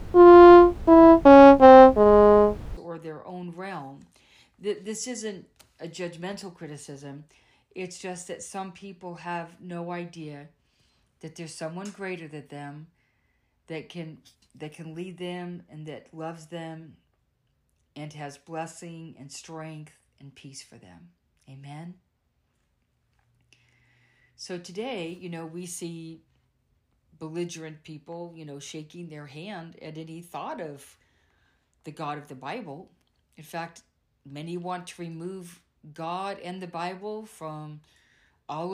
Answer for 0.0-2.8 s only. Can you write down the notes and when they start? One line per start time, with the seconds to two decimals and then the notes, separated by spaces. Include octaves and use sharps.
0.15 F4
0.88 E4
1.26 C#4
1.61 C4
1.97 G#3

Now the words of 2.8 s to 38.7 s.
or their own realm. That This isn't a judgmental criticism. It's just that some people have no idea that there's someone greater than them that can that can lead them and that loves them and has blessing and strength and peace for them. Amen. So today, you know, we see belligerent people, you know, shaking their hand at any thought of the God of the Bible. In fact, many want to remove God and the Bible from all